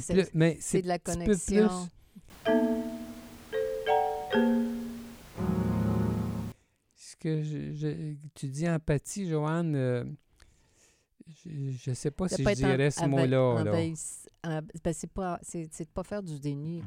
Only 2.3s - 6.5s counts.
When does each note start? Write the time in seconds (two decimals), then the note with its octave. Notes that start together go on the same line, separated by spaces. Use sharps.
2.46 A#3 B3 D#4 A4 E5
3.53 A4 C5
3.87 A4 D5 F#5 G5 A#5
4.31 A#3 G4 G#4 B4 C5
5.35 D#2 A2 F3 F#3 G#3